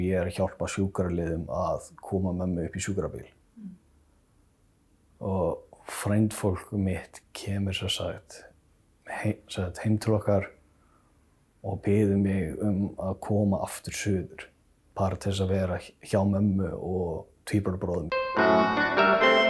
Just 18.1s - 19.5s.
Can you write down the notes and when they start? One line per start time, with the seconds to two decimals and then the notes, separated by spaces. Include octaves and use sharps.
18.12 C5
18.37 F#2 A2 F#4
18.77 D4
18.97 G3 A#4 E5
19.21 A3 C4 C6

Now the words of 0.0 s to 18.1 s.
ég er að hjálpa sjúkaraliðum að koma með mig upp í sjúkarabíl mm. og frændfólk mitt kemur svo sagt heim, sagt, heim til okkar og beður mig um að koma aftur söður bara til þess að vera hjá mömmu og tvíbrarbróðum